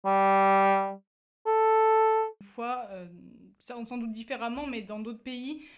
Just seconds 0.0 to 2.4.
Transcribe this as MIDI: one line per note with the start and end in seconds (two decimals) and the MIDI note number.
0.06 0.93 55
1.47 2.26 69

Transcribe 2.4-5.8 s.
foi, euh, sans doute différemment, mais dans d'autres pays.